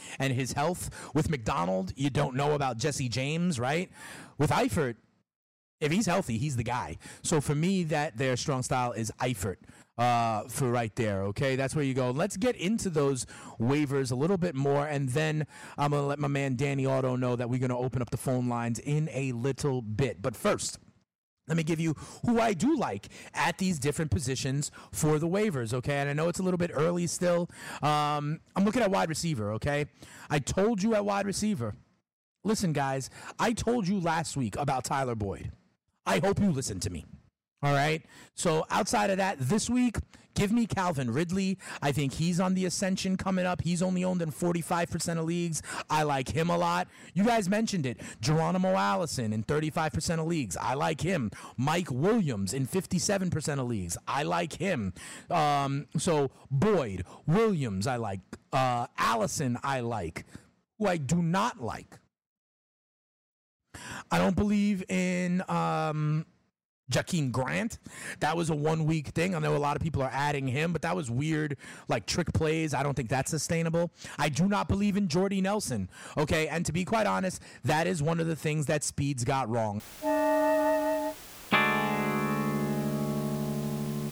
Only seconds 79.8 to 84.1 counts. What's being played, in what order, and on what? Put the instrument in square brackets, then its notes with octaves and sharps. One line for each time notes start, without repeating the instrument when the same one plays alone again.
[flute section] D4 D#5 A5
[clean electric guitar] D2 G#3 F#4 G#4 A4 D5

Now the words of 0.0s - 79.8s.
and his health. With McDonald, you don't know about Jesse James, right? With Eifert, if he's healthy, he's the guy. So for me, that their strong style is Eifert uh, for right there. Okay, that's where you go. Let's get into those waivers a little bit more, and then I'm gonna let my man Danny Auto know that we're gonna open up the phone lines in a little bit. But first. Let me give you who I do like at these different positions for the waivers, okay? And I know it's a little bit early still. Um, I'm looking at wide receiver, okay? I told you at wide receiver. Listen, guys, I told you last week about Tyler Boyd. I hope you listen to me. All right. So outside of that, this week, give me Calvin Ridley. I think he's on the ascension coming up. He's only owned in 45% of leagues. I like him a lot. You guys mentioned it. Geronimo Allison in 35% of leagues. I like him. Mike Williams in 57% of leagues. I like him. Um, so Boyd, Williams, I like. Uh, Allison, I like. Who I do not like. I don't believe in. Um, Jakeem Grant. That was a one week thing. I know a lot of people are adding him, but that was weird, like trick plays. I don't think that's sustainable. I do not believe in Jordy Nelson. Okay. And to be quite honest, that is one of the things that Speeds got wrong.